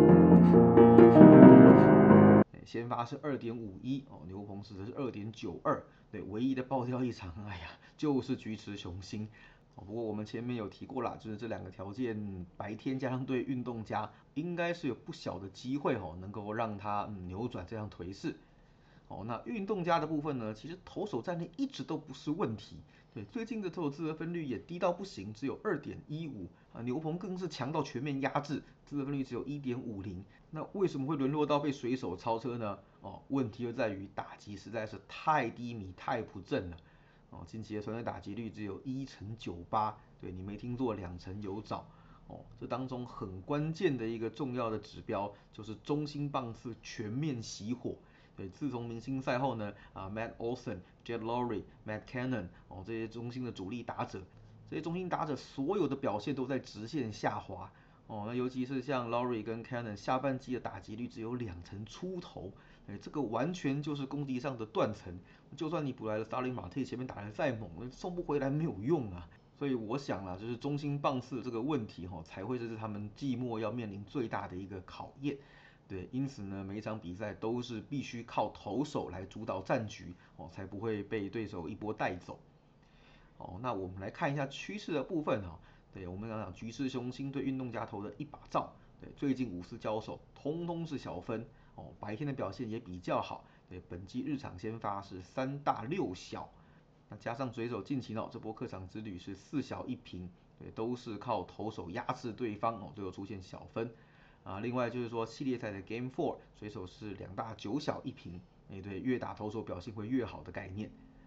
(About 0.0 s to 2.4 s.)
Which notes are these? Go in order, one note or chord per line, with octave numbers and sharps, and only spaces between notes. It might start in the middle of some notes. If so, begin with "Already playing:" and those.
Already playing: F1 D#3 F3 F4
F2
A#1
A#2
A#2
A#2 F3 F4
D#3 D#4
C2
C3 C4
C2
A#2 A#3
G#1
G#2
G#1